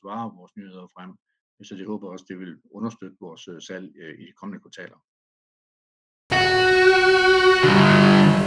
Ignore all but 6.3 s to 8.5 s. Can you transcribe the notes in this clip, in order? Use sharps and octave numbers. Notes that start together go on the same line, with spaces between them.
F#4
D3 G3